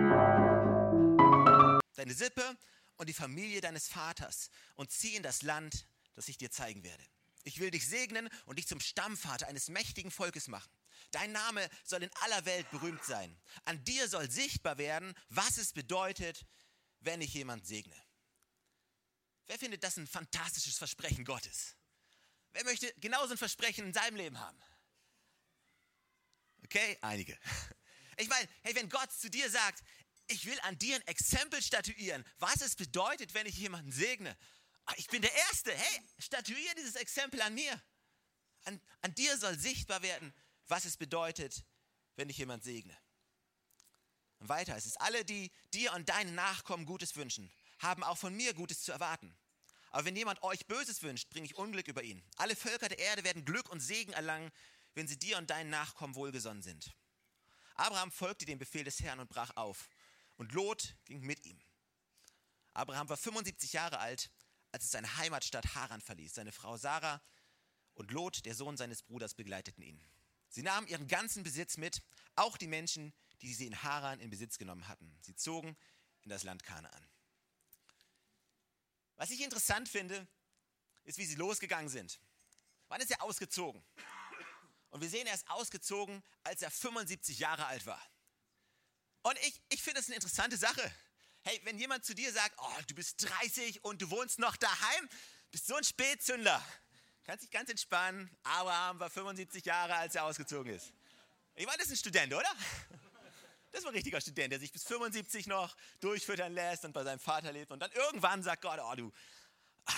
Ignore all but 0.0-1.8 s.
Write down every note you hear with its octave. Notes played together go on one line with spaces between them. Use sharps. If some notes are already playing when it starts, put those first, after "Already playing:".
Already playing: C#2
G#1
G#1
G#1
E3
C#3 B5
C#6
C#3 E6
D6